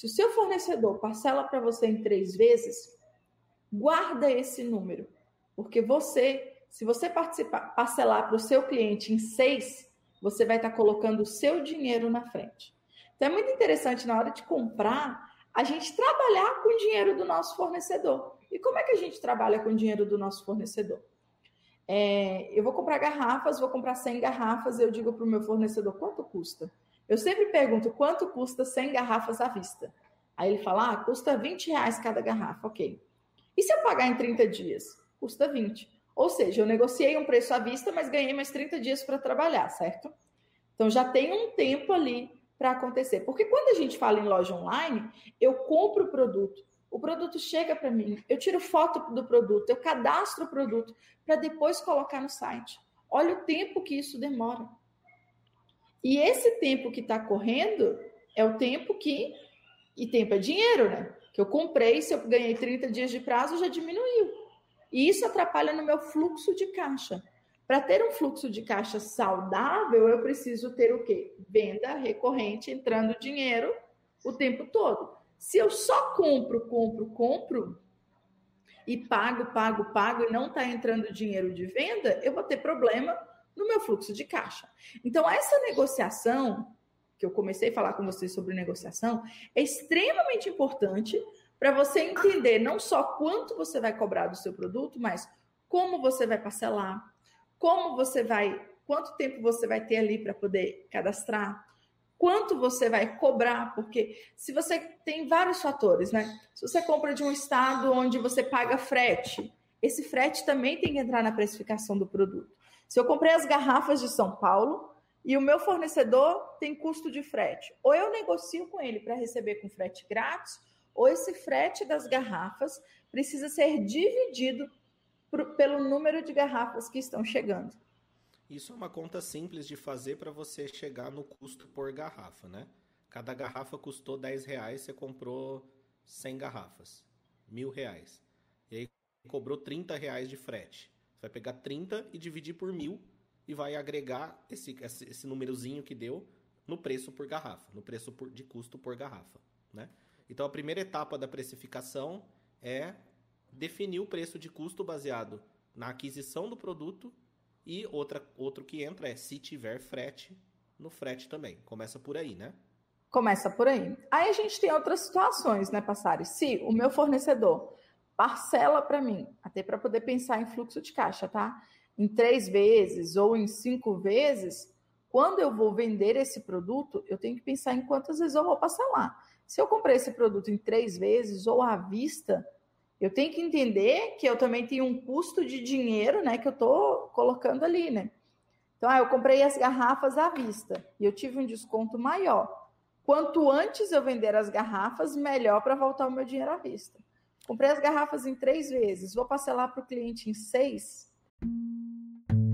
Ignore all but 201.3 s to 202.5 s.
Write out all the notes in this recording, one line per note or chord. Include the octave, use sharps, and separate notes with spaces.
A#3
A2